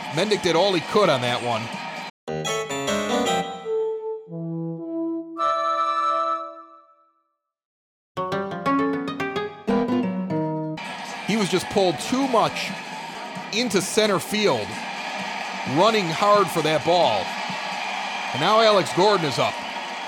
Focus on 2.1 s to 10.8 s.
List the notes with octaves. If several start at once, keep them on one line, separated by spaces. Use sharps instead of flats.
D#2
A4 C#5 E5 G#5
C#3 A5
G#3 D4 D#4 C5 C#5 E5
A#3 B3 C#4 D4
F#2 F3 E5 G5 D#6
A4
E3
E4
E4 D5 D6 E6
F#3
G3
F3
C#4
A4
B3
D#5
G4
G#4
E2 G#3 A#3 B3 B4 G5
B3 F4
F#3
D#3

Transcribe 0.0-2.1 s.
Mendick did all he could on that one.